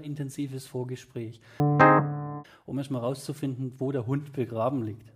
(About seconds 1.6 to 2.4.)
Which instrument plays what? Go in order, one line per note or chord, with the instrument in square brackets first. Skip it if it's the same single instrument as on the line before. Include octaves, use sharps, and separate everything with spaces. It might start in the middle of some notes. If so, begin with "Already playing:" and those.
Already playing: [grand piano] D3
[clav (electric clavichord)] C4 D#4 G#4 C5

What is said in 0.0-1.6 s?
intensives Vorgespräch,